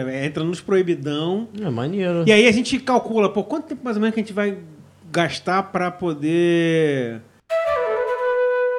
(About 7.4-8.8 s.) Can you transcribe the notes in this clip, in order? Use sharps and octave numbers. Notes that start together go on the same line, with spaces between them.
E5
D5
B4
A4
B4
B4
B4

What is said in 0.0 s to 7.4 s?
aí vai entrando nos proibidão. É maneiro. E aí a gente calcula, pô, quanto tempo mais ou menos que a gente vai gastar pra poder